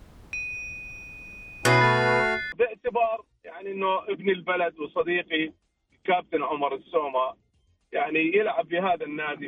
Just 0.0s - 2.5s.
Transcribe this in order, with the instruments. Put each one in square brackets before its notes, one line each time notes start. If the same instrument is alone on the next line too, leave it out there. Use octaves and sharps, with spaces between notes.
[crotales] D#7
[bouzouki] B2 B4 [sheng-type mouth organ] C#4 E4 F#4 [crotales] F#6 C7
[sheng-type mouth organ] A3 F#4 F6 [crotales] A6